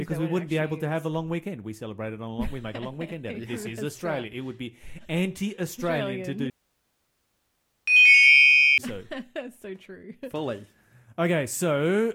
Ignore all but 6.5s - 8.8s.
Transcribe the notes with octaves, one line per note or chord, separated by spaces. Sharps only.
D#7
G7
C#7
F7
D7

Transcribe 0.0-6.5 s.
because about we when it wouldn't be able actually to have a long weekend. We celebrate it on a long. We make a long weekend out of it. This is That's Australia. right. It would be anti-Australian to do